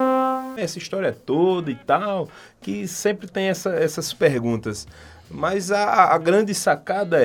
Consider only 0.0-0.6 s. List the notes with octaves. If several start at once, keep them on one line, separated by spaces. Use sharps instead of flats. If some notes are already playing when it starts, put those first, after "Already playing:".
Already playing: C4